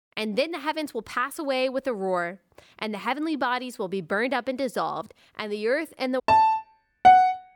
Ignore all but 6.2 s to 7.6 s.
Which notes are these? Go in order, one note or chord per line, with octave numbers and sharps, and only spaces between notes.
A5
F#5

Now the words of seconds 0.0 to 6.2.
and then the heavens will pass away with a roar, and the heavenly bodies will be burned up and dissolved, and the earth and the